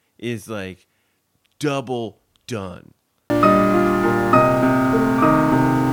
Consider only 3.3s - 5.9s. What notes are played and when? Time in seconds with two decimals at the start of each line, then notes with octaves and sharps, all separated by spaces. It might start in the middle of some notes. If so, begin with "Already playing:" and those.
Already playing: A#2 D4 D5
3.43 G3 D#5 D#6
3.73 F4
4.03 A#2
4.33 C3 D#5 D#6
4.62 C3
4.93 A3
5.18 D6
5.22 D#3 D#5 D#6
5.52 C3